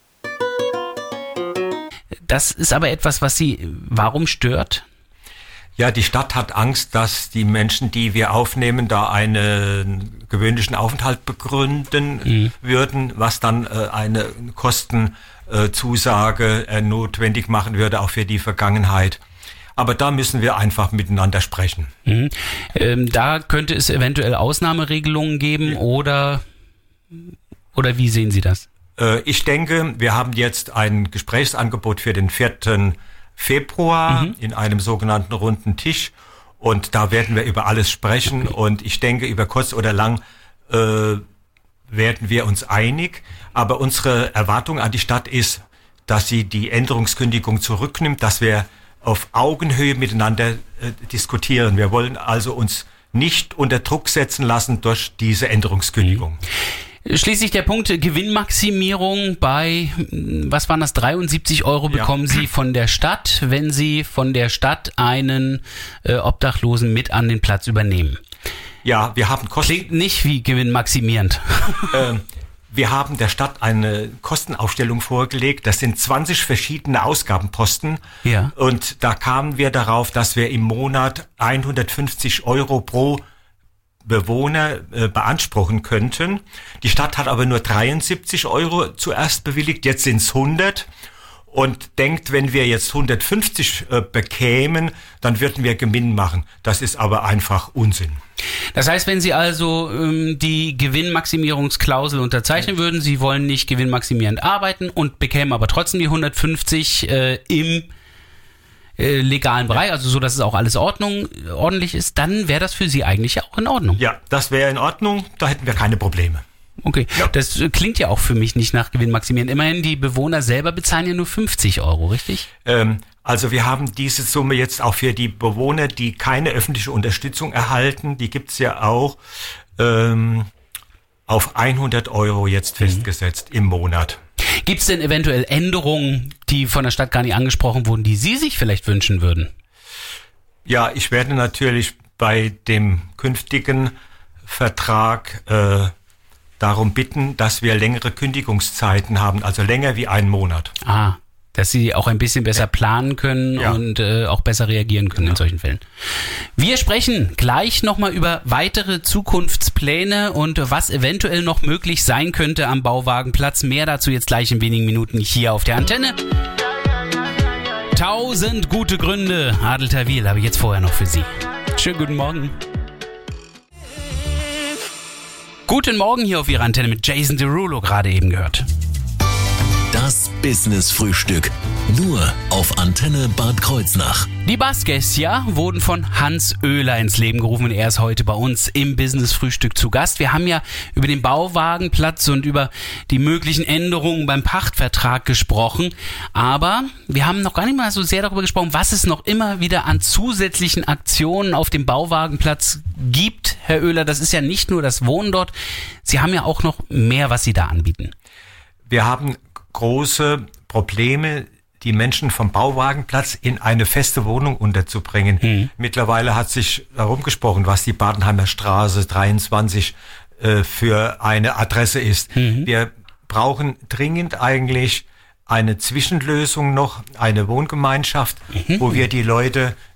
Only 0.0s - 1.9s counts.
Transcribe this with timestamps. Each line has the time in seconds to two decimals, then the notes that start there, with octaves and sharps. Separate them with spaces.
0.24 D5
0.40 B4
0.59 C#5
0.73 F4
0.97 D5
1.12 C#4
1.36 F3
1.55 F#3
1.71 D#4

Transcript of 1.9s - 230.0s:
Das ist aber etwas, was Sie, warum stört? Ja, die Stadt hat Angst, dass die Menschen, die wir aufnehmen, da einen gewöhnlichen Aufenthalt begründen mhm. würden, was dann äh, eine Kostenzusage äh, notwendig machen würde, auch für die Vergangenheit. Aber da müssen wir einfach miteinander sprechen. Mhm. Ähm, da könnte es eventuell Ausnahmeregelungen geben oder, oder wie sehen Sie das? Äh, ich denke, wir haben jetzt ein Gesprächsangebot für den vierten Februar mhm. in einem sogenannten runden Tisch. Und da werden wir über alles sprechen. Und ich denke, über kurz oder lang äh, werden wir uns einig. Aber unsere Erwartung an die Stadt ist, dass sie die Änderungskündigung zurücknimmt, dass wir auf Augenhöhe miteinander äh, diskutieren. Wir wollen also uns nicht unter Druck setzen lassen durch diese Änderungskündigung. Schließlich der Punkt Gewinnmaximierung bei, was waren das, 73 Euro Ja. bekommen Sie von der Stadt, wenn Sie von der Stadt einen äh, Obdachlosen mit an den Platz übernehmen. Ja, wir haben Kosten. Klingt nicht wie gewinnmaximierend. Ähm, wir haben der Stadt eine Kostenaufstellung vorgelegt. Das sind 20 verschiedene Ausgabenposten. Ja. Und da kamen wir darauf, dass wir im Monat 150 Euro pro Bewohner äh, beanspruchen könnten. Die Stadt hat aber nur 73 Euro zuerst bewilligt, jetzt sind es 100 und denkt, wenn wir jetzt 150 äh, bekämen, dann würden wir Gewinn machen. Das ist aber einfach Unsinn. Das heißt, wenn Sie also ähm, die Gewinnmaximierungsklausel unterzeichnen würden, Sie wollen nicht gewinnmaximierend arbeiten und bekämen aber trotzdem die 150 äh, im äh, legalen Bereich, also so, dass es auch alles Ordnung, ordentlich ist, dann wäre das für Sie eigentlich ja auch in Ordnung. Ja, das wäre in Ordnung, da hätten wir keine Probleme. Okay, das äh, klingt ja auch für mich nicht nach Gewinnmaximieren. Immerhin, die Bewohner selber bezahlen ja nur 50 Euro, richtig? Ähm, also wir haben diese Summe jetzt auch für die Bewohner, die keine öffentliche Unterstützung erhalten, die gibt's ja auch, ähm, auf 100 Euro jetzt festgesetzt im Monat. Gibt es denn eventuell Änderungen, die von der Stadt gar nicht angesprochen wurden, die Sie sich vielleicht wünschen würden? Ja, ich werde natürlich bei dem künftigen Vertrag äh, darum bitten, dass wir längere Kündigungszeiten haben, also länger wie einen Monat. Ah, dass sie auch ein bisschen besser planen können Ja. und äh, auch besser reagieren können in solchen Fällen. Wir sprechen gleich nochmal über weitere Zukunftspläne und was eventuell noch möglich sein könnte am Bauwagenplatz. Mehr dazu jetzt gleich in wenigen Minuten hier auf der Antenne. Tausend gute Gründe, Adel Tawil, habe ich jetzt vorher noch für Sie. Schönen guten Morgen. Guten Morgen hier auf Ihrer Antenne mit Jason Derulo gerade eben gehört. Business Frühstück. Nur auf Antenne Bad Kreuznach. Die Bassgestia wurden von Hans Oehler ins Leben gerufen und er ist heute bei uns im Business Frühstück zu Gast. Wir haben ja über den Bauwagenplatz und über die möglichen Änderungen beim Pachtvertrag gesprochen, aber wir haben noch gar nicht mal so sehr darüber gesprochen, was es noch immer wieder an zusätzlichen Aktionen auf dem Bauwagenplatz gibt. Herr Oehler, das ist ja nicht nur das Wohnen dort, Sie haben ja auch noch mehr, was Sie da anbieten. Wir haben große Probleme, die Menschen vom Bauwagenplatz in eine feste Wohnung unterzubringen. Mittlerweile hat sich herumgesprochen, was die Badenheimer Straße 23 äh, für eine Adresse ist. Wir brauchen dringend eigentlich eine Zwischenlösung noch, eine Wohngemeinschaft, wo wir die Leute